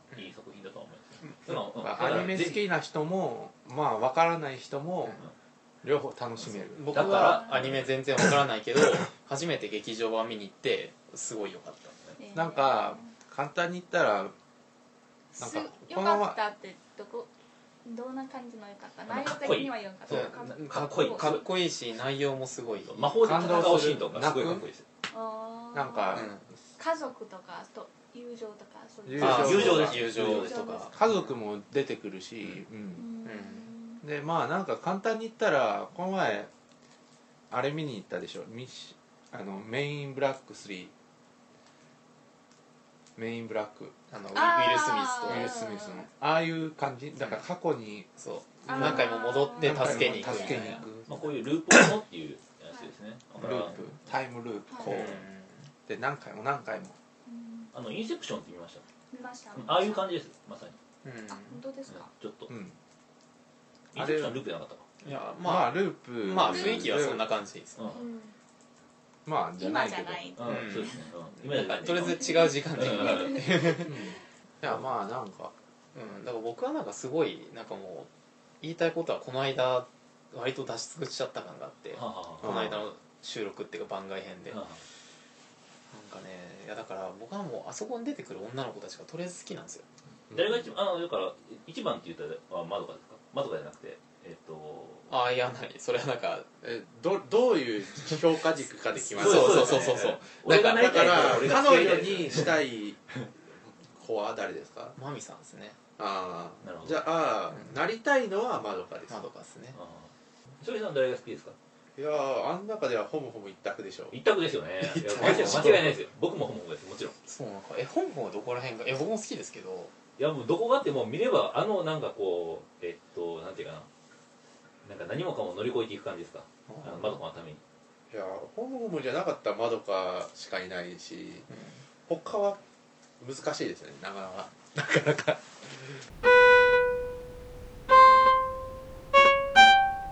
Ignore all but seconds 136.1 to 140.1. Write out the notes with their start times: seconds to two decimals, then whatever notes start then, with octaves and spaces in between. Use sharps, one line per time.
136.24 B4
137.90 C5
139.14 C#5
139.56 G5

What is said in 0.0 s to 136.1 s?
いい作品だとは思います、うん。だからアニメ好きな人もまあ分からない人も両方楽しめる。僕だからはアニメ全然わからないけど初めて劇場版見に行ってすごい良かった。えー。なんか簡単に言ったらなんすかよかったってどこどんな感じのよかった？内容的にはよかった。そう。かっかっこいい。かっこいいし内容もすごい。魔法で戦うシーンとかすごいかっこいいです。よあー。なんかうん。家族とかと友情とかそういう友情あ友情です。友情とか家族も出てくるし、うん。うんでまあなんか簡単に言ったらこの前あれ見に行ったでしょ？ミッシ あのメインブラック3 メインブラック。あのウィあー。ウィル・スミスと。ウィル・スミスの。ああいう感じ？だから過去にそう。何回も戻って助けに行く。助けに行く。まあ、こういうループものっていうやつですね。ループ。タイムループ。こはう。で何回も何回も。うん。あのインセプションって見ました？見ました。ああいう感じです。まさに。うん。うんあ本当ですか？ちょっと。うんインセプションループじゃなかったか。いやまあまあループ。まあ雰囲気はそんな感じです。うん。うんまあじゃないけど。今じゃないうんそうですね。うん。今だったらねとりあえず違う時間で。うううん。いやまあなんかうん。だから僕はなんかすごいなんかもう言いたいことはこの間割と出し尽くしちゃった感があって。はあはあはこの間の収録っていうか番外編で。なんかねいやだから僕はもうあそこに出てくる女の子たちがとりあえず好きなんですよ。あ誰が一番あのだから一番って言ったらまどかですか？まどかじゃなくてえっとああいや何それはなんかえどどういう評価軸かで決まる。そうですそうそうそう俺がなりたいだから彼女にしたい子は誰ですか？マミさんですね。あなるほど。あじゃあ、うんなりたいのはまどかですまどかですね。ああそれさん誰が好きですか？いやーあん中ではほぼほぼ一択でしょ一択ですよね。間違いないですよ。僕もホモホモです。もちろん。そうなんかえ香港はどこら辺がえ僕も好きですけどいやもうどこがあっても見ればあのなんかこうえっとなんていうかな。なんか何もかも乗り越えていく感じですか？あののために。いやホモホモじゃなかったらまどかしかいないし他は難しいですねなかなか。なかなか。